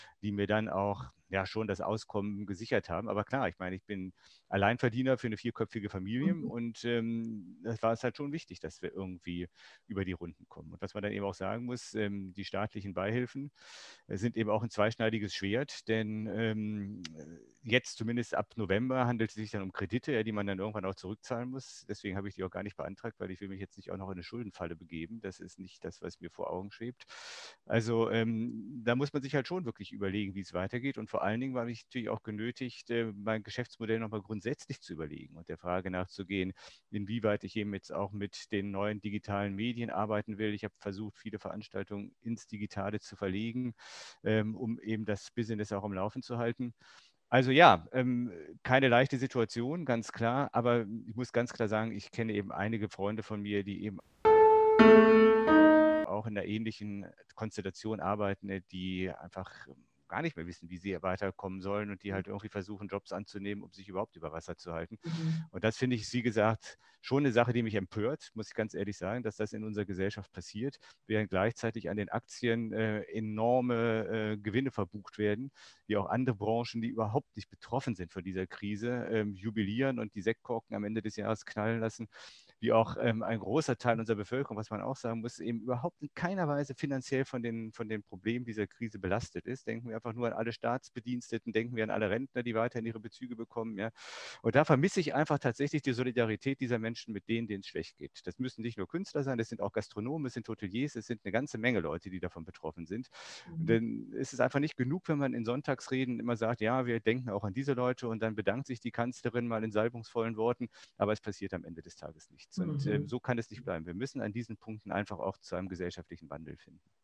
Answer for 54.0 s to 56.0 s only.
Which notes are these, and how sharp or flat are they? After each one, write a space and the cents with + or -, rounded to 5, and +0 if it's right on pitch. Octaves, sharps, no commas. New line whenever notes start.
A4 -15
A3 +5
D#4 +5